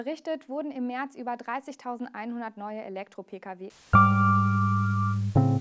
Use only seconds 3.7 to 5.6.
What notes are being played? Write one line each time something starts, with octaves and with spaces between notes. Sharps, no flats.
G#2 G3 D6 F6
A2 C#3 C4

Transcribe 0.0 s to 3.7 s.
berichtet, wurden im März über 30.100 neue Elektro-Pkw